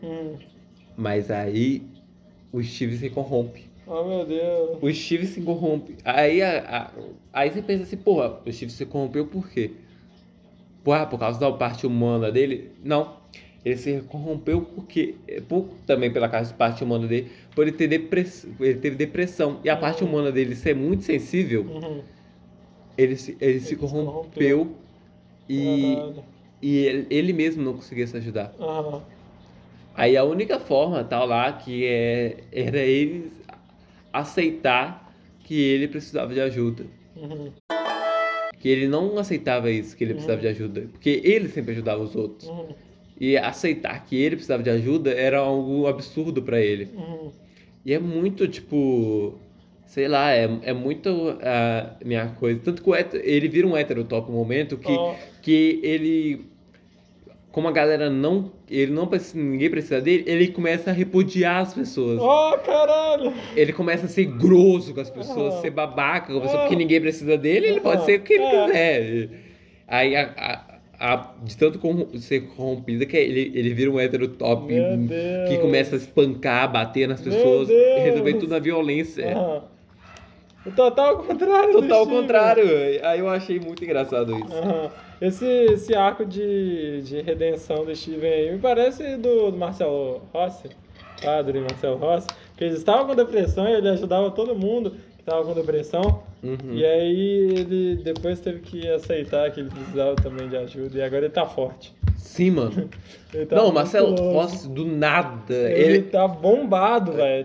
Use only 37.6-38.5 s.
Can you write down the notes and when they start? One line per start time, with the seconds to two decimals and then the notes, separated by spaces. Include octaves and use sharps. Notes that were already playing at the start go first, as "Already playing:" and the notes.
37.70 E4 A4 B4
37.85 A4 D5 G#5
38.00 E5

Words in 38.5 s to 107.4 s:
Que ele não aceitava isso, que ele precisava de ajuda. Porque ele sempre ajudava os outros. Uhum. E aceitar que ele precisava de ajuda era algo absurdo pra ele. Uhum. E é muito, tipo. Sei lá, é, é muito a minha coisa. Tanto que hétero- ele vira um hétero top no momento que, Ó. que ele. Como a galera não. Ele não precisa, ninguém precisa dele, ele começa a repudiar as pessoas. Oh, caralho! Ele começa a ser grosso com as pessoas, Ah. ser babaca com a pessoa, Ah. porque ninguém precisa dele, ele pode Ah. ser o que ele É. quiser. Aí, a, a- a- de tanto ser corrompida, que ele, ele vira um hétero top que começa a espancar, bater nas pessoas, resolver tudo na violência. O total contrário. Total contrário. Aí eu achei muito engraçado isso. Esse, esse arco de, de redenção do Steven aí me parece do, do Marcelo Rossi, padre Marcelo Rossi, que eles estavam com depressão e ele ajudava todo mundo que estava com depressão. Uhum. E aí ele depois teve que aceitar que ele precisava também de ajuda e agora ele tá forte. Sim, mano. Ele tá Não, Marcelo. Rossi, do nada. Ele, Ele, tá bombado, velho.